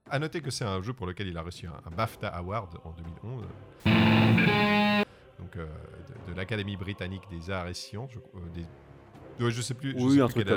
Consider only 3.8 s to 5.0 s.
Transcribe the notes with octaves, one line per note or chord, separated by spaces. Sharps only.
A2 F3
G#3 G#4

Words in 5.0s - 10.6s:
donc euh, de, de l'Académie britannique des arts et sciences. Je, euh, des, ouais, je sais plus, je Oui, sais un plus truc quelle est